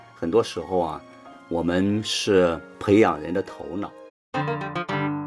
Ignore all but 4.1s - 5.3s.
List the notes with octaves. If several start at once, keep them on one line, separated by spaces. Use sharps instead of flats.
F2 D3 C4
A#3
G3
F3
G2 D3 G3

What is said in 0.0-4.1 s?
很多时候啊。我们是培养人的头脑，